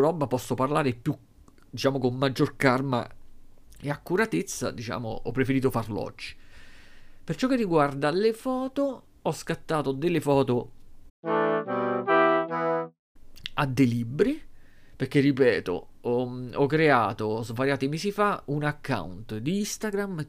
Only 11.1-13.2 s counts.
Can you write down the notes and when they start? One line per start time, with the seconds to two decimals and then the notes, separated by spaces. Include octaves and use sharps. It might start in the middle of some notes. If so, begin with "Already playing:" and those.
11.24 E3 A3 D4
11.65 B2 G3 C4
12.06 E3 B3 E4 G4
12.47 E3 B3 E4